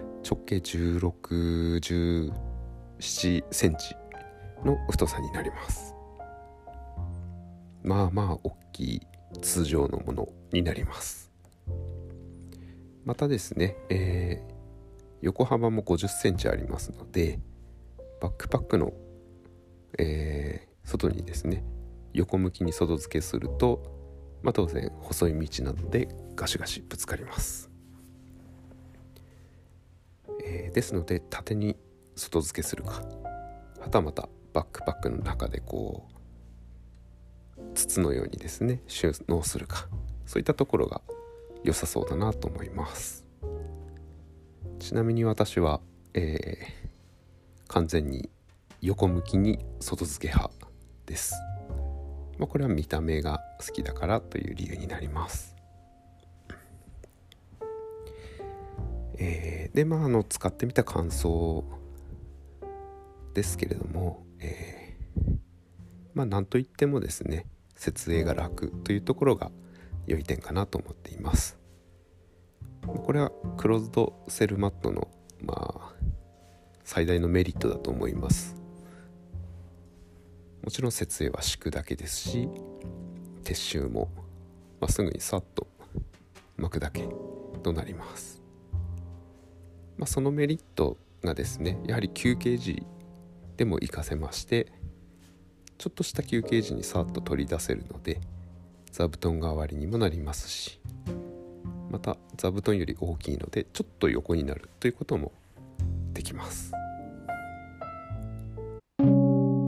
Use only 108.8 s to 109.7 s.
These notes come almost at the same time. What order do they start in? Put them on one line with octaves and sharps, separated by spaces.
C#4 C3 G3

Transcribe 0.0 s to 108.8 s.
直径1617センチ の太さになります。まあまあ大きい通常のものになります。またですね、えー、横幅も50センチありますので バックパックの、えー、外にですね横向きに外付けするとまあ、当然細い道などでガシガシぶつかります、えー、ですので縦に外付けするかはたまたバックパックの中でこう筒のようにですね収納するかそういったところが良さそうだなと思います。ちなみに私は、えー、完全に横向きに外付け派ですまあ、これは見た目が好きだからという理由になります。えー、でまああの使ってみた感想ですけれども、えー、まあなんといってもですね設営が楽というところが良い点かなと思っています。これはクローズドセルマットのまあ最大のメリットだと思います。もちろん設営は敷くだけですし撤収もまっすぐにさっと巻くだけとなります、まあ、そのメリットがですねやはり休憩時でも活かせましてちょっとした休憩時にさっと取り出せるので座布団代わりにもなりますしまた座布団より大きいのでちょっと横になるということもできます。